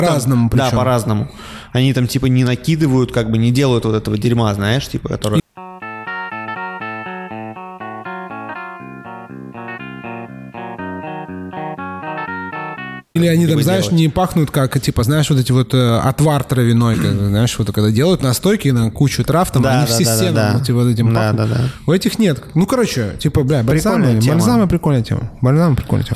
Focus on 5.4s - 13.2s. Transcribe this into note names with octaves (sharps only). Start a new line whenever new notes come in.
F#3
A2 A4
F#3 A#4
A2 A4
A4
F#3 A#4
A2 A4
F#3
A2
F#3
A2 F#4
F#3 F4
A2 C#4
D#4
F#3 F4
C2
A#2 F#3
C2
A#2 F#3
F#4
C2 F4
A#2 F#3
C2
A#2 F#3
F#2 D#4
D#3 F#3
F#2
D#3 F#3
F#2 C#4
D#3 F#3 D#4
A4
F#2 A#4
D#3 F#3 A4
C2 F#4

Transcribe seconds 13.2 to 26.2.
Или они там, знаешь, делать. не пахнут как, типа, знаешь, вот эти вот э, отвар травяной, как, знаешь, вот когда делают настойки на кучу трав, там Да, они да, все да, сеном да, да. вот, типа, вот этим Да, пахнут. да, да. У этих нет. Ну, короче, типа, бля, бальзамы, тема. бальзамы прикольная тема. Бальзамы прикольная тема.